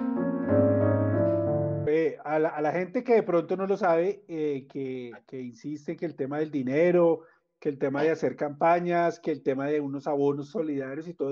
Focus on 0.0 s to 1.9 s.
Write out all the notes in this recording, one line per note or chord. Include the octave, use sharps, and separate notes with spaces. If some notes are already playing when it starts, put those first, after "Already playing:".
Already playing: A#3 C4
F3 C#4
C#4
G#2 C4 D4
G#2 C#4 D#4
F3 D4 E4
D3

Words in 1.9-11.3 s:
Eh, a, la, gente que de pronto no lo sabe, que, que, insiste que el tema del dinero, que el tema de hacer campañas, que el tema de unos abonos solidarios y todo